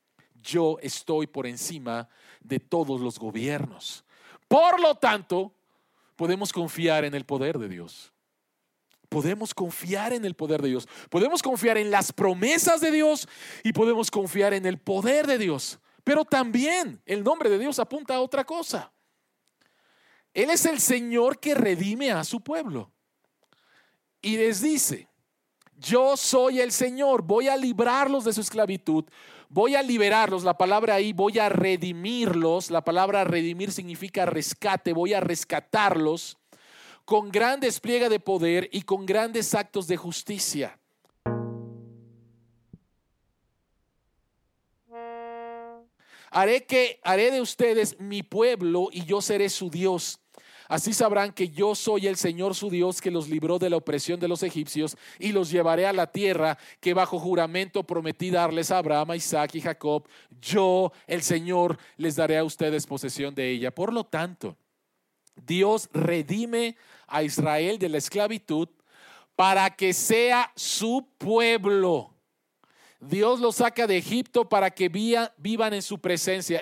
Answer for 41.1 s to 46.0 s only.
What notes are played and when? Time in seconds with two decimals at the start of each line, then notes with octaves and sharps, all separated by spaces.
41.26 A#2 G#3
44.88 A#3